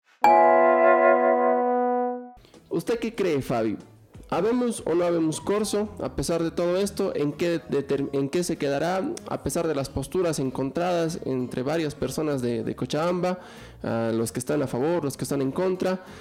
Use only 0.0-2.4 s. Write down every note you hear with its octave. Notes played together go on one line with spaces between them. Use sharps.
B3 F4 C#5 E5 G#5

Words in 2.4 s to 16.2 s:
¿usted qué cree, Fabi? ¿Habemos o no habemos corso? A pesar de todo esto, ¿en qué, ¿en qué se quedará? A pesar de las posturas encontradas entre varias personas de, Cochabamba, los que están a favor, los que están en contra,